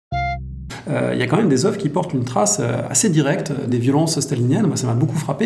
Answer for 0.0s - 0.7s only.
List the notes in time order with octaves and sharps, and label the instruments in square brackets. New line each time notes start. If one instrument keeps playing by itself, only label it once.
[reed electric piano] C2 [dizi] F5